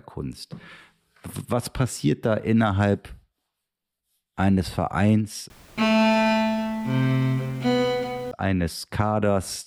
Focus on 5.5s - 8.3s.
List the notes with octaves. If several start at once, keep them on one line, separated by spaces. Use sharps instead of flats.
A3
C3
B3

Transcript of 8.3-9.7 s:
eines Kaders